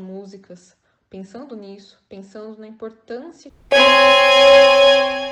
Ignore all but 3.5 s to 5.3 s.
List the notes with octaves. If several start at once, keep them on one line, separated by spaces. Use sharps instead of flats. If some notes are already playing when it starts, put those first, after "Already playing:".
C4 C#5 G#5